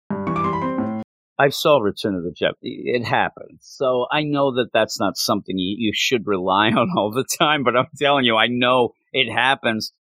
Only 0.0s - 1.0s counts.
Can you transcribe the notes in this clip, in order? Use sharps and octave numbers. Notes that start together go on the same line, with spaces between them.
G2
E3 C#6
D6
G3 C6
B5
C4 C6
A2